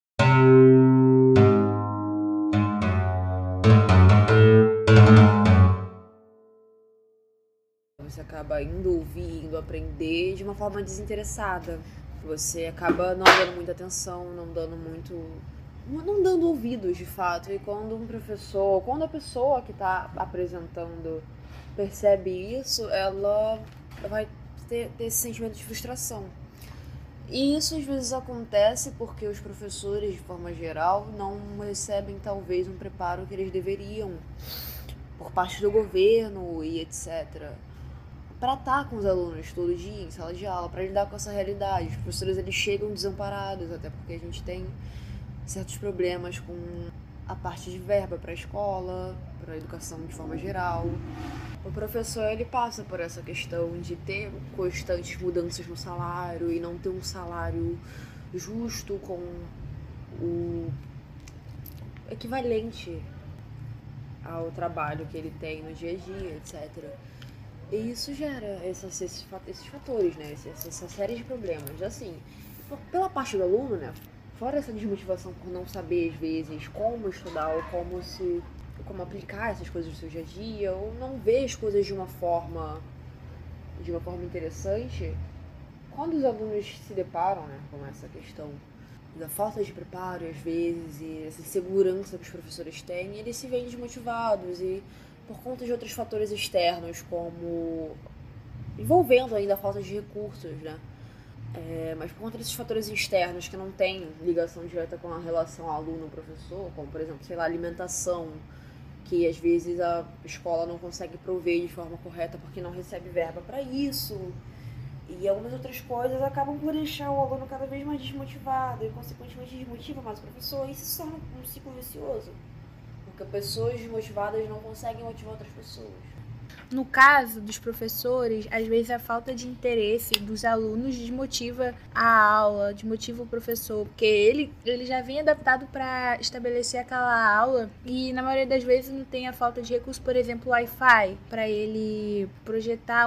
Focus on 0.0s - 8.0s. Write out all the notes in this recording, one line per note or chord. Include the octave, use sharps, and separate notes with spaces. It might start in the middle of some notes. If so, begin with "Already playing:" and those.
C3
G#2
G#2
F#2
A2
G#2
F#2
G#2
A2
A2
G#2
A2
G#2
F#2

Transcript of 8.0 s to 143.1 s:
você acaba indo ouvir, indo aprender de uma forma desinteressada. Você acaba não dando muita atenção, não dando muito não dando ouvidos de fato. E quando um professor, quando a pessoa que está apresentando percebe isso, ela vai ter, ter esse sentimento de frustração. E isso às vezes acontece porque os professores, de forma geral, não recebem talvez um preparo que eles deveriam por parte do governo e etc. Para estar com os alunos todo dia em sala de aula, para lidar com essa realidade. Os professores eles chegam desamparados, até porque a gente tem certos problemas com a parte de verba para a escola, para a educação de forma geral. O professor ele passa por essa questão de ter constantes mudanças no salário e não ter um salário justo com o equivalente ao trabalho que ele tem no dia a dia, etc. E isso gera esses, esses, fatores, né? Essa, essa série de problemas. Assim, pela parte do aluno, né? Fora essa desmotivação por não saber às vezes como estudar ou como se como aplicar essas coisas no seu dia a dia ou não ver as coisas de uma forma de uma forma interessante quando os alunos se deparam né, com essa questão da falta de preparo às vezes e essa insegurança que os professores têm eles se veem desmotivados e por conta de outros fatores externos como envolvendo ainda a falta de recursos né é, mas por conta desses fatores externos que não têm ligação direta com a relação aluno-professor, como por exemplo, sei lá, alimentação, que às vezes a escola não consegue prover de forma correta porque não recebe verba para isso, e algumas outras coisas acabam por deixar o aluno cada vez mais desmotivado e, consequentemente, desmotiva mais o professor, e isso se torna um ciclo vicioso, porque pessoas desmotivadas não conseguem motivar outras pessoas. No caso dos professores, às vezes a falta de interesse dos alunos desmotiva a aula, desmotiva o professor, porque ele, ele já vem adaptado para estabelecer aquela aula e na maioria das vezes não tem a falta de recurso, por exemplo, Wi-Fi, para ele projetar